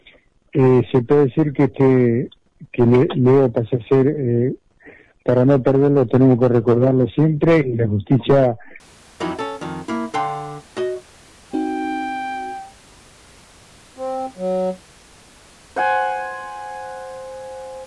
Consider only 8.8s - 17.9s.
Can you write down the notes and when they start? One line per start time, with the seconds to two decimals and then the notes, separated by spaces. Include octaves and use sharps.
9.20 F2 E3 F#3 D#4 E4 F#4
9.39 C#4 A4
9.61 F2 D#3
9.88 A#3 E4
10.14 D3 D4 F5 G5 C6
10.77 F#4 D#5
11.53 C4 D#4 F#4 G5
13.97 C4
14.37 F#3
15.76 C5 F#5 G#5